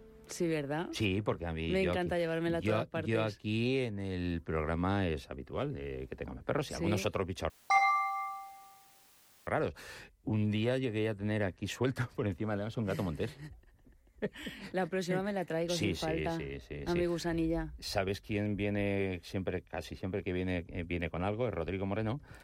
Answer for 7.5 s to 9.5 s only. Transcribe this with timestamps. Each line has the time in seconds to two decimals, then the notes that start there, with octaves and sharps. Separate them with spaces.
7.70 G5 D6 C7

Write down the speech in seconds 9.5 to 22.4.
raros. Un día llegué a tener aquí suelto por encima de la un gato montés. La próxima me la traigo sin falta. a mi gusanilla. ¿Sabes quién viene siempre, casi siempre que viene, eh, viene con algo? Es Rodrigo Moreno.